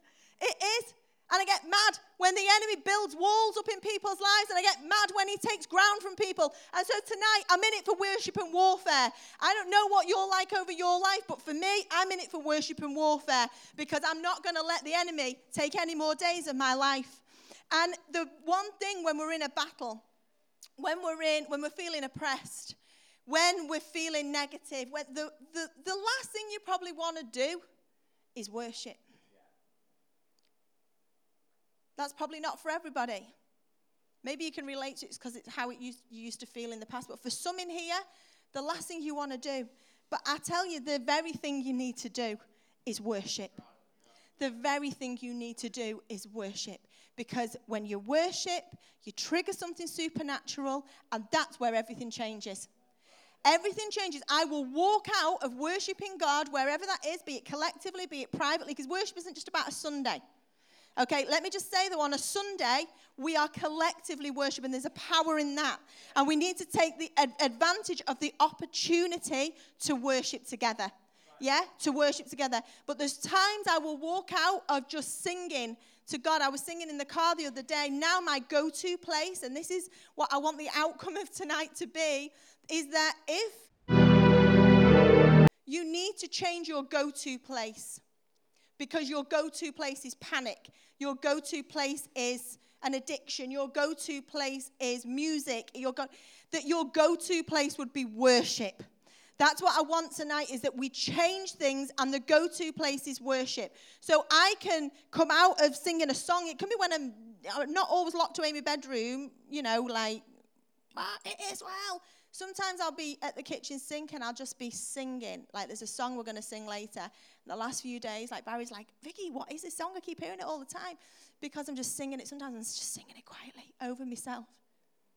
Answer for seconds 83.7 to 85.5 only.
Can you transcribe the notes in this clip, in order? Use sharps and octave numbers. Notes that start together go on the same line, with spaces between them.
E2 B2 G3 B4
D#2 D#3 G3 A4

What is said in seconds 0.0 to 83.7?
it is. And I get mad when the enemy builds walls up in people's lives, and I get mad when he takes ground from people. And so tonight, I'm in it for worship and warfare. I don't know what you're like over your life, but for me, I'm in it for worship and warfare because I'm not going to let the enemy take any more days of my life. And the one thing when we're in a battle, when we're in, when we're feeling oppressed, when we're feeling negative, when the, the, the last thing you probably want to do is worship. That's probably not for everybody. Maybe you can relate to it because it's how it used, you used to feel in the past. But for some in here, the last thing you want to do, but I tell you, the very thing you need to do is worship. The very thing you need to do is worship. Because when you worship, you trigger something supernatural, and that's where everything changes. Everything changes. I will walk out of worshiping God wherever that is, be it collectively, be it privately, because worship isn't just about a Sunday. Okay, let me just say that on a Sunday, we are collectively worshiping. There's a power in that. And we need to take the ad- advantage of the opportunity to worship together. Yeah, to worship together. But there's times I will walk out of just singing to God. I was singing in the car the other day. Now, my go to place, and this is what I want the outcome of tonight to be, is that if